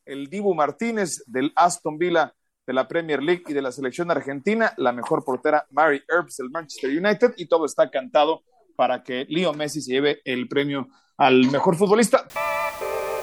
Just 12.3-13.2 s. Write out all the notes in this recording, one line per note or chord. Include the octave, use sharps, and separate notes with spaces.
D5 E5 A5 B5 D6
G4 A4 C5 D5 D#5